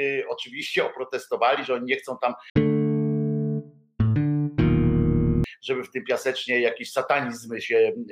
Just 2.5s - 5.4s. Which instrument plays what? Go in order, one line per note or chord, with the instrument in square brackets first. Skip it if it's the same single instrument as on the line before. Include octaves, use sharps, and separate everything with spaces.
[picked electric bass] D3 A3
A2
D3
E1 B1 A#2 D#3